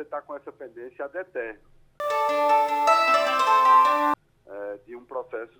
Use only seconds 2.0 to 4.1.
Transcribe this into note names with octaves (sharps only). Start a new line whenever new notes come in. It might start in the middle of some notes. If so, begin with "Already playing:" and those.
Already playing: D5
A4
D4
A4
D4
E4 E5
C4
D5
C4
C5
A4
G4
D4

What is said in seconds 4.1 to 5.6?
é, de um processo